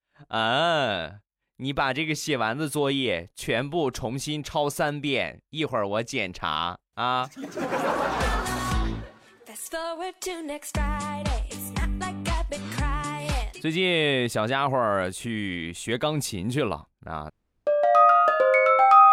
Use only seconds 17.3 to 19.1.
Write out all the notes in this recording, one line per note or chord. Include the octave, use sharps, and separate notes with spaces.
D5
F5
D#6
F6
D#5
C5
C#7
E6
G5
D#6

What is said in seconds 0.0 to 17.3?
嗯，你把这个写完的作业全部重新抄三遍，一会儿我检查啊。最近小家伙去学钢琴去了啊！